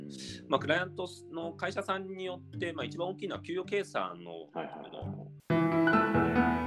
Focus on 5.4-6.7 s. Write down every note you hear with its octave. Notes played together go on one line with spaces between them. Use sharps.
E3
E4
F#6
A3 E6
E2
B3